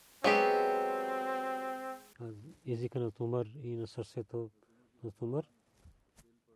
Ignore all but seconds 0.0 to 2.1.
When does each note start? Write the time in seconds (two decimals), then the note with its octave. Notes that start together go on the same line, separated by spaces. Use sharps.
0.24 F#3 G#3 B3 C4 G4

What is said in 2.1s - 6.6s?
Езика на умър и на сърцето на умър.